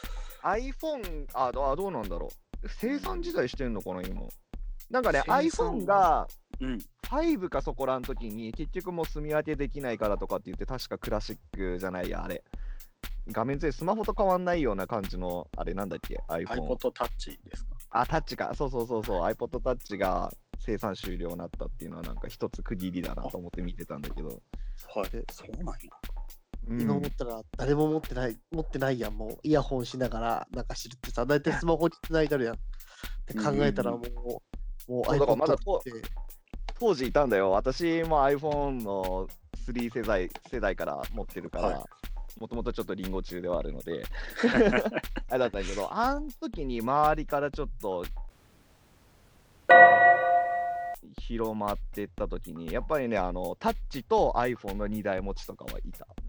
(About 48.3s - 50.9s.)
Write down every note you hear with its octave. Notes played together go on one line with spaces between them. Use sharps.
C5 F5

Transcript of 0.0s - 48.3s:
iPhone、あ、どあどうなんだろ う。生産時代してんのかな、今。なんかね、iPhone が うん。5かそこらの時に、結局もう住み分けできないからとかって言って、確かクラシックじゃないや、あれ。画面全スマホと変わんないような感じの、あれなんだっけ ?iPhone。iPod Touch ですか？あ、タッチか。そうそうそうそう。iPod Touch が生産終了になったっていうのは、なんか一つ区切りだなと思って見てたんだけど。はいえ。そうなんや。うん。今思ったら誰も持ってない、持ってないやん、もう。イヤホンしながらなんか知るってさ、大体スマホに繋いでるやん。って考えたらもう、も うそうだからまだ iPod って、当時いたんだよ。私も iPhone の3世代世代から持ってるから、は もともとちょっとリンゴ中ではあるので、あれだったんだけど、あの時に周りからちょっと